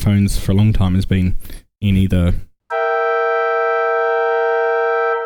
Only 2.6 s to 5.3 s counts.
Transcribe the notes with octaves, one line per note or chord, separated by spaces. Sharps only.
A#4 E5 G5